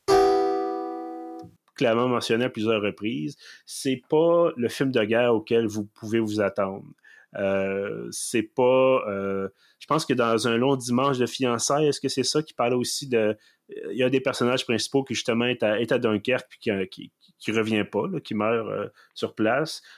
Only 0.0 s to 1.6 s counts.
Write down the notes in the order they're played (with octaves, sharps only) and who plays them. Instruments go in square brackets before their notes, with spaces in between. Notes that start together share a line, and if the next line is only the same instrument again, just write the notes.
[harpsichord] B3 E4 G4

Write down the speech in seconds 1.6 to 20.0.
clairement mentionné à plusieurs reprises, c'est pas le film de guerre auquel vous pouvez vous attendre. Euh, c'est pas. Euh, je pense que dans un long dimanche de fiançailles, est-ce que c'est ça qui parle aussi de. Il y a des personnages principaux qui justement est à, est à Dunkerque puis qui, qui, qui revient pas, là, qui meurt euh, sur place.